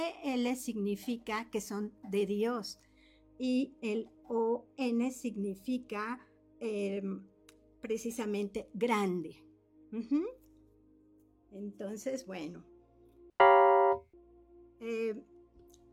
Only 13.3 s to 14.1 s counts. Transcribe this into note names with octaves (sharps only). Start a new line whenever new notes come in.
G4 C#5 F5 A#5 B5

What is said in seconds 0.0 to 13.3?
EL significa que son de Dios y el ON significa em, precisamente grande. Entonces, bueno,